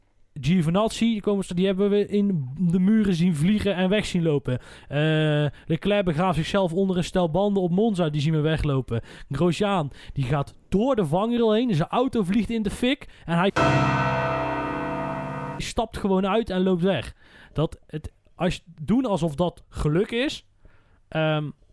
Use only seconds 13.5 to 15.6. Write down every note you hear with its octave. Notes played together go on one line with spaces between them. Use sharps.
G1 C2 E6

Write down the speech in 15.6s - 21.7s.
stapt gewoon uit en loopt weg. Dat het, als je doen alsof dat geluk is, ehm